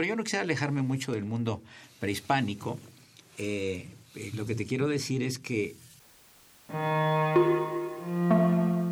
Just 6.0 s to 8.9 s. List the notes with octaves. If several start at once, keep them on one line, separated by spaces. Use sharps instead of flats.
D#3
F4
F3
A3